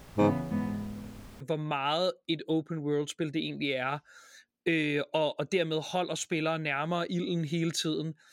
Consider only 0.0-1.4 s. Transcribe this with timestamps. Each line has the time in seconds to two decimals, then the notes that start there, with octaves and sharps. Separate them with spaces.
0.17 G#2 C#3 E3 B3
0.50 G#2 E3 B3